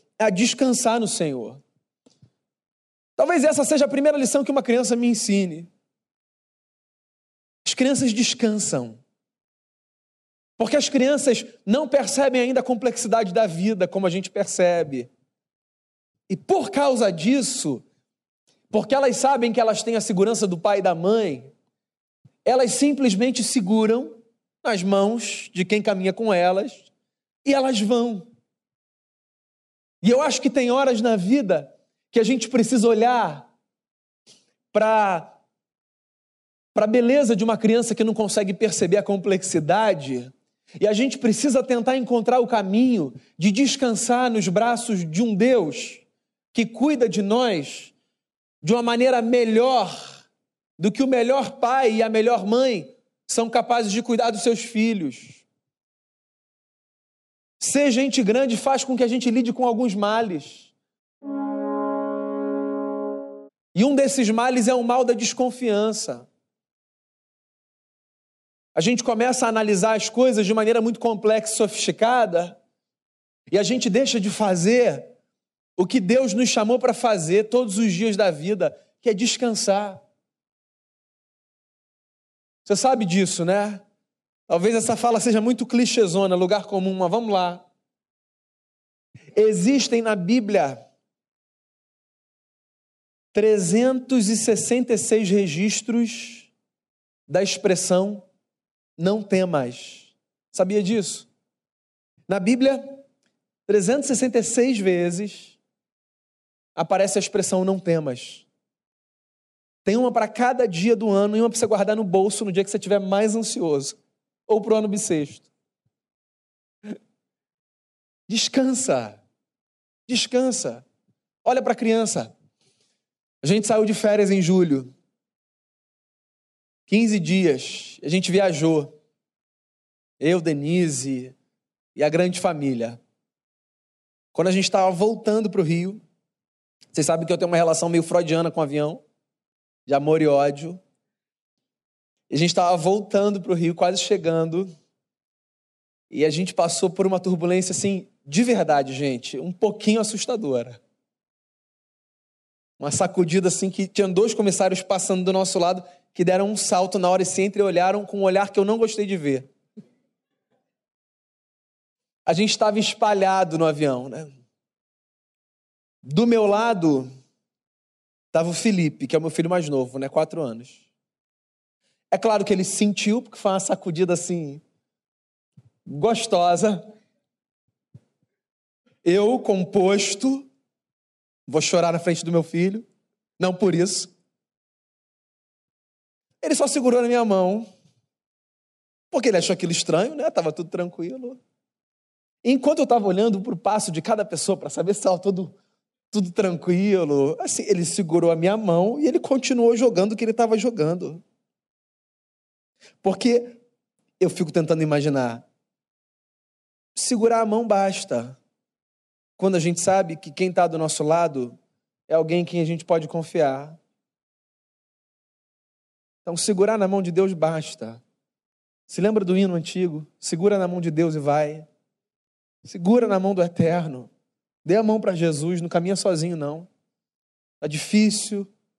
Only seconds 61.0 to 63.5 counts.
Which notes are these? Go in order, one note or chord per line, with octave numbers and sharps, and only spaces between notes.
G#3 C#4